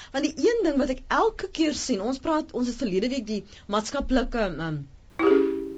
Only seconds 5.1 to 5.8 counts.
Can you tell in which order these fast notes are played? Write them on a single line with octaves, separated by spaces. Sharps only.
E4 G4 G#4 C#4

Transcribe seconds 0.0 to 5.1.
Want die een ding wat ek elke keer sien, ons praat ons het verlede week die maatskaplike um,